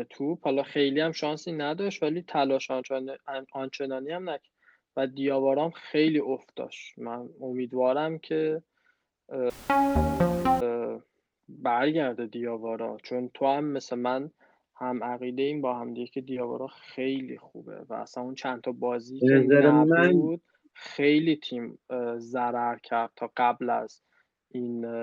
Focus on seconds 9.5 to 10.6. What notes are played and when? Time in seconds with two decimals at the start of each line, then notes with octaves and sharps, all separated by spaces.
9.70 C#4
9.95 D#2
10.20 F3
10.45 C4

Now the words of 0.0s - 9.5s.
توپ حالا خیلی هم شانسی نداشت ولی تلاش آنچنانی, هم نکرد. و دیاوارام خیلی افت داشت. من امیدوارم که